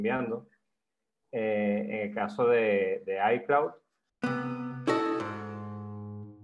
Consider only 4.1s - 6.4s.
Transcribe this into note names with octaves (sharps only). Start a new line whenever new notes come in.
C3 B3
E4 F#4 A4 D#5
G#2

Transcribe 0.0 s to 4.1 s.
enviando. Eh, en el caso de, de iCloud,